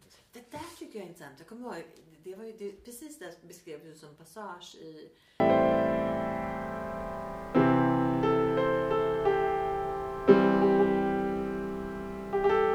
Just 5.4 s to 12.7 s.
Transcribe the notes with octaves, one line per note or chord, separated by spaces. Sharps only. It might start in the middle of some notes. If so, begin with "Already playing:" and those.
Already playing: A2 E3 G3 C4 A4 D5 E5 G5
C5
C3 E3 C4
A4
C5
A4
G4
E3 G3 C4
G4
G4
G4
G4
A4